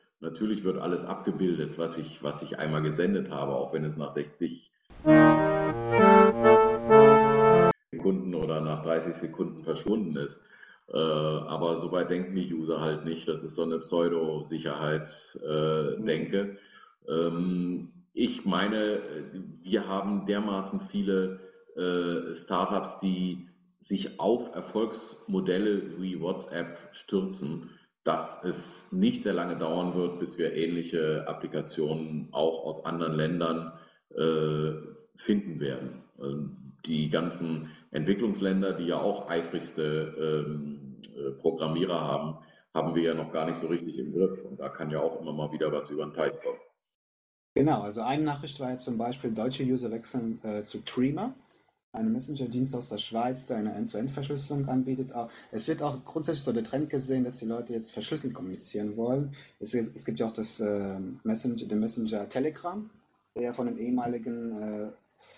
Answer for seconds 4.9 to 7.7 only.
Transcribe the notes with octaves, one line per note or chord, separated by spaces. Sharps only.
A#2 D#3 D#4
G3
A#2
A#4
G3 A3 A4
A#2
A3 A4
A#2
C#3 A3 A4
C#3
F3